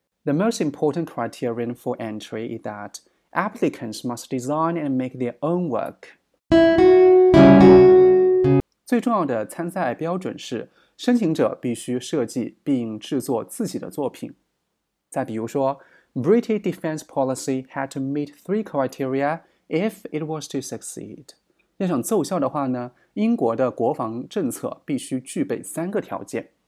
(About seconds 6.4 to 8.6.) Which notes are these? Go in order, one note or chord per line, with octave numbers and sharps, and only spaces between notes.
E4
F#4
D2 C#3 G3 C#4 E4
F#4
C#3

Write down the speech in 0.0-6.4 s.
The most important criterion for entry is that applicants must design and make their own work。